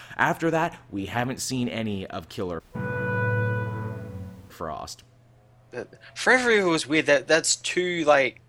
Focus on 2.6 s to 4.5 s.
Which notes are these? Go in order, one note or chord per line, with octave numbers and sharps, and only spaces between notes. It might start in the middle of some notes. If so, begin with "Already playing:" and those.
F#2 A2 C3 F#3 B4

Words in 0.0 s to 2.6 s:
After that, we haven't seen any of Killer